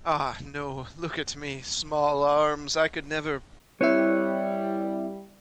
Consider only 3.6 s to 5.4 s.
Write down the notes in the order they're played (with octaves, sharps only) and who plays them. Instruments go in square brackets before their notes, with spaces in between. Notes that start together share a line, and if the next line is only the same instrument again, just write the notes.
[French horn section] G3 [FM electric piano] C4 E4 E5 [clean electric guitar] B4 C#5